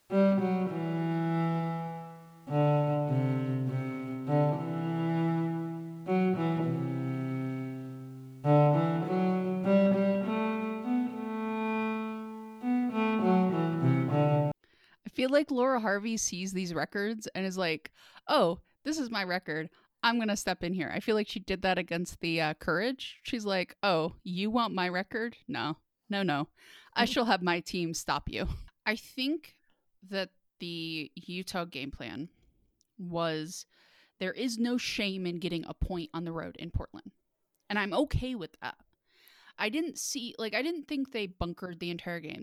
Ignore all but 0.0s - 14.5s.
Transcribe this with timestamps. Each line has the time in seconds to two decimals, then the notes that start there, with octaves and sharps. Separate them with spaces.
0.11 G3
0.40 F#3
0.70 E3
2.49 D3
3.09 C3
3.68 C3
4.28 D3
4.58 E3
6.06 F#3
6.37 E3
6.66 C3
8.45 D3
8.75 E3
9.05 F#3
9.65 G3
9.94 G3
10.24 A3
10.84 B3
11.14 A3
12.62 B3
12.92 A3
13.22 F#3
13.52 E3
13.81 C3
14.12 D3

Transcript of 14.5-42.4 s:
I feel like Laura Harvey sees these records and is like, "Oh, this is my record. I'm gonna step in here." I feel like she did that against the uh, Courage. She's like, "Oh, you want my record? No, no, no. I mm-hmm. shall have my team stop you." I think that the Utah game plan was there is no shame in getting a point on the road in Portland. And I'm okay with that. I didn't see like I didn't think they bunkered the entire game.